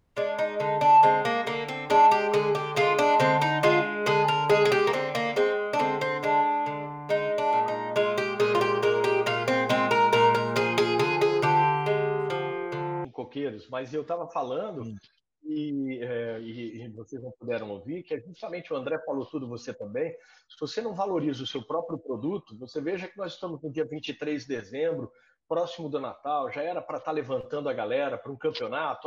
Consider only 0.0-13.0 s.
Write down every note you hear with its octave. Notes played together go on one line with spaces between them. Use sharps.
G#3 D4
D#4
D3 D#4
D4
G#3 C4
A#3
D3 A#3
C4
G#3 D4
G4
D3 G#4
G4
G#3 F4
D4
D3 C4
D#4
G#3 F4
D3 G#4
A#4
G#3 G#4
G#4
G4
A#3
D3 C4
A#3
G#3 C4
D4
D3 C4
C4
G#3 D4
D3
G#3 D#4
D4
A#2
D#4
G#3 F4
G4
A#2 G#4
F4
G4
G#3 A#4
G4
A#2 F4
C4
G#3 C4
A#4
A#2 A#4
A#4
F3 G#4
G#4
D3 G#4
G#4
D3 G4
G#3
F3
D3